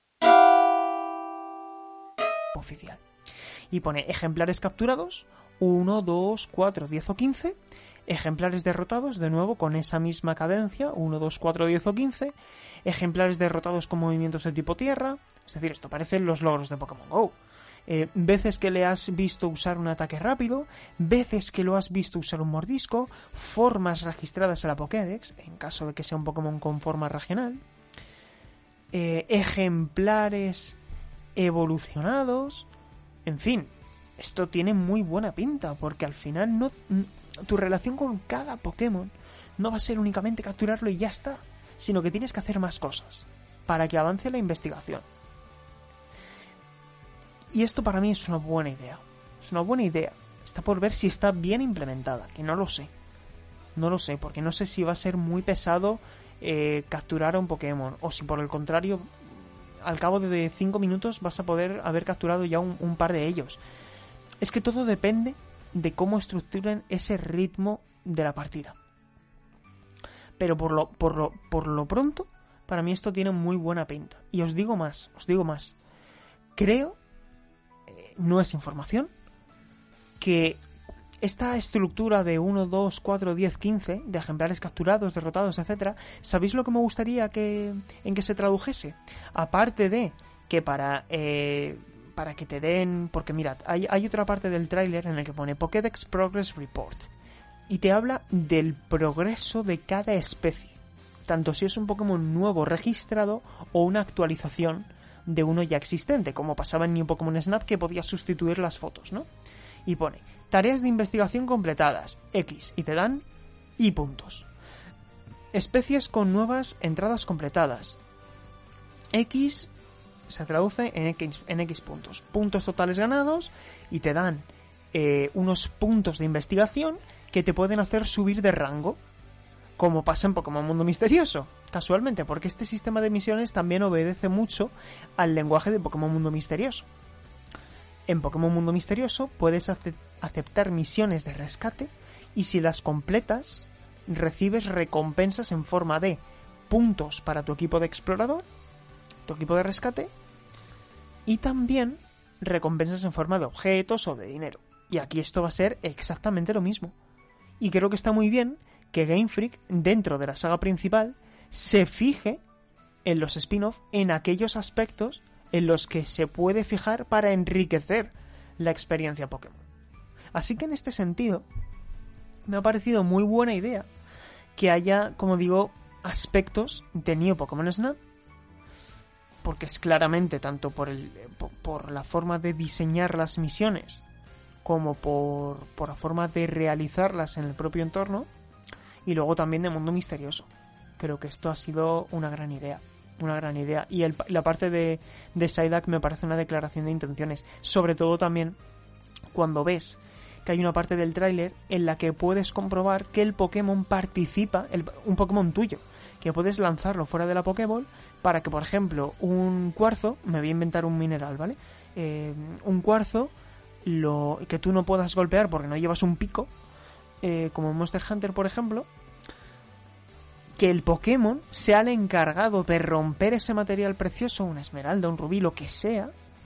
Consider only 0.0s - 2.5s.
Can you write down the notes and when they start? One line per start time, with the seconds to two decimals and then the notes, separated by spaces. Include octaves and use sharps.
0.22 E4 G4 F5 F#5
2.18 D#5 E5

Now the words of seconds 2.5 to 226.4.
oficial. Y pone ejemplares capturados, 1, 2, 4, 10 o 15. Ejemplares derrotados, de nuevo con esa misma cadencia, 1, 2, 4, 10 o 15. Ejemplares derrotados con movimientos de tipo tierra. Es decir, esto parecen los logros de Pokémon GO. Eh, veces que le has visto usar un ataque rápido, veces que lo has visto usar un mordisco, formas registradas en la Pokédex, en caso de que sea un Pokémon con forma regional, eh, ejemplares evolucionados, en fin, esto tiene muy buena pinta, porque al final no, tu relación con cada Pokémon no va a ser únicamente capturarlo y ya está, sino que tienes que hacer más cosas para que avance la investigación. Y esto para mí es una buena idea. Es una buena idea. Está por ver si está bien implementada, que no lo sé. No lo sé, porque no sé si va a ser muy pesado eh, capturar a un Pokémon, o si por el contrario, al cabo de 5 minutos vas a poder haber capturado ya un, par de ellos. Es que todo depende de cómo estructuren ese ritmo de la partida. Pero por lo, por lo, por lo pronto, para mí esto tiene muy buena pinta. Y os digo más, os digo más. Creo no es información, que esta estructura de 1, 2, 4, 10, 15 de ejemplares capturados, derrotados, etcétera, ¿sabéis lo que me gustaría que en que se tradujese? Aparte de que para eh, para que te den, porque mirad, hay, hay otra parte del tráiler en el que pone Pokédex Progress Report y te habla del progreso de cada especie, tanto si es un Pokémon nuevo registrado o una actualización de uno ya existente, como pasaba en New Pokémon Snap que podía sustituir las fotos, ¿no? Y pone, tareas de investigación completadas, X, y te dan Y puntos. Especies con nuevas entradas completadas. X se traduce en X, en X puntos. Puntos totales ganados y te dan eh, unos puntos de investigación que te pueden hacer subir de rango como pasa en Pokémon Mundo Misterioso, casualmente, porque este sistema de misiones también obedece mucho al lenguaje de Pokémon Mundo Misterioso. En Pokémon Mundo Misterioso puedes aceptar misiones de rescate y si las completas recibes recompensas en forma de puntos para tu equipo de explorador, tu equipo de rescate y también recompensas en forma de objetos o de dinero. Y aquí esto va a ser exactamente lo mismo. Y creo que está muy bien que Game Freak, dentro de la saga principal, se fije en los spin-off en aquellos aspectos en los que se puede fijar para enriquecer la experiencia Pokémon. Así que en este sentido, me ha parecido muy buena idea que haya, como digo, aspectos de Neo Pokémon Snap, porque es claramente tanto por, el, por la forma de diseñar las misiones como por, por la forma de realizarlas en el propio entorno y luego también de mundo misterioso. Creo que esto ha sido una gran idea. Una gran idea. Y la parte de, de Psyduck me parece una declaración de intenciones. Sobre todo también cuando ves que hay una parte del tráiler en la que puedes comprobar que el Pokémon participa, un Pokémon tuyo, que puedes lanzarlo fuera de la Pokéball para que, por ejemplo, un cuarzo, me voy a inventar un mineral, ¿vale? Eh, un cuarzo lo que tú no puedas golpear porque no llevas un pico, eh, como Monster Hunter, por ejemplo, que el Pokémon sea el encargado de romper ese material precioso, una esmeralda, un rubí, lo que sea,